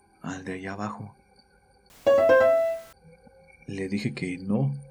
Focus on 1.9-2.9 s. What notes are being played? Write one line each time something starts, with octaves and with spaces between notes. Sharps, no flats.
C#5
E5
C5
E5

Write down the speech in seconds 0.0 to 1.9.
al de allá abajo.